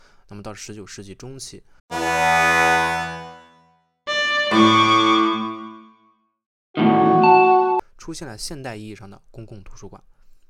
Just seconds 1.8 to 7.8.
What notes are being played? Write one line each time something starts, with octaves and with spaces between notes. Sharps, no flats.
E2 B3
D5
A2 C#6 D6
E2 A2 D#3 F#4
A5